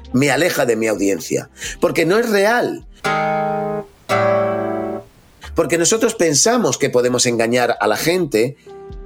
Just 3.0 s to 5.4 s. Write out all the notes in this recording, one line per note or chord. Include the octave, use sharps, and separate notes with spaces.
D#3 G#3 G#4 A4
A2 F#3 G3 E4